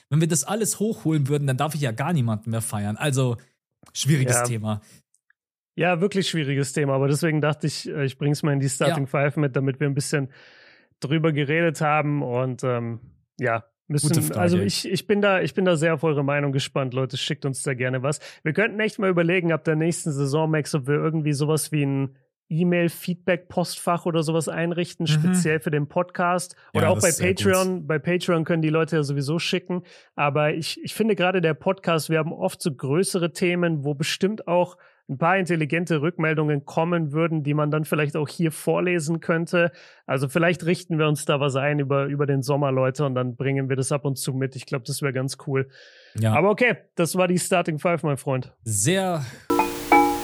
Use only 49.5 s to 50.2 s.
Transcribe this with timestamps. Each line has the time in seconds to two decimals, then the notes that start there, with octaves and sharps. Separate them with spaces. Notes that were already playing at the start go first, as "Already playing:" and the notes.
Already playing: D4 F4 A#4
49.59 A5
49.92 D4 F4 A#4 G#5